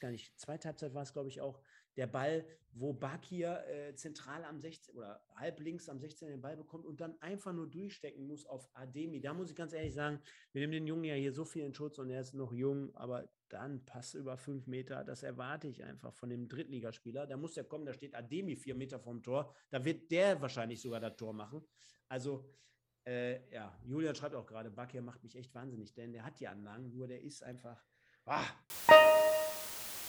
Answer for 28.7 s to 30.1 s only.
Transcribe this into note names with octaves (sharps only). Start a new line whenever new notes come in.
D#5 A#5